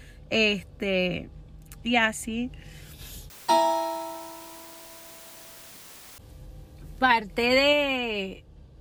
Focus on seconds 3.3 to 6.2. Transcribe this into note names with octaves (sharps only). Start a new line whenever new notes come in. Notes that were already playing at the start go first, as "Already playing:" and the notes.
E4 G#5 A#5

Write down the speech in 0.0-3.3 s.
Este, y así,